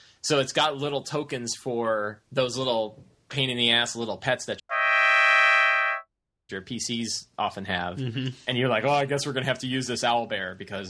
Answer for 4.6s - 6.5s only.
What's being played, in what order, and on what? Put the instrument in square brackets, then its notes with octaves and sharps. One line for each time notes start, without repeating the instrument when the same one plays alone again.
[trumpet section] C#5 D#5 E5 G5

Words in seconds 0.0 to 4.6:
So it's got little tokens for those little pain in the ass little pets that